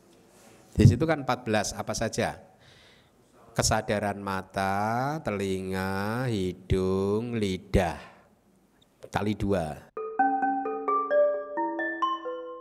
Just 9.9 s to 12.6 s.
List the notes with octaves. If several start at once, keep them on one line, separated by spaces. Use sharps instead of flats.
A4
C#4
C#4
A4
G#4
D5
G#4
E4
D#5
C6
B4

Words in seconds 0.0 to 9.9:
Di situ kan 14. Apa saja? Kesadaran mata, telinga, hidung, lidah. Kali dua.